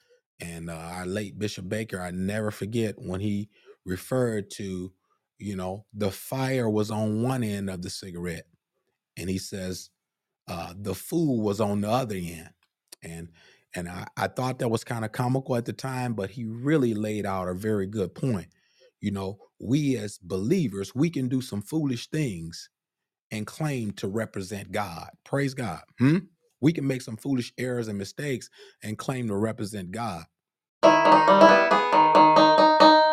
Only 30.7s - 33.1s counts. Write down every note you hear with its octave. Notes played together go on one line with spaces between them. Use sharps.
D#3 E4
D#3
D#4
G3
E4
B3
B3 G#4
D#3
D#3
D#4
D#4
D#4